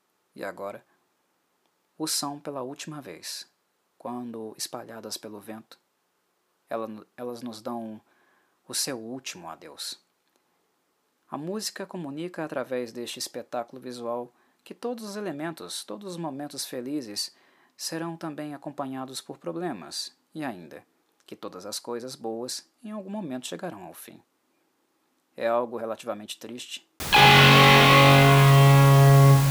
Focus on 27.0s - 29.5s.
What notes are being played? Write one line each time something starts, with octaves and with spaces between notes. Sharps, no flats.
C#3 G#4 G5 G#5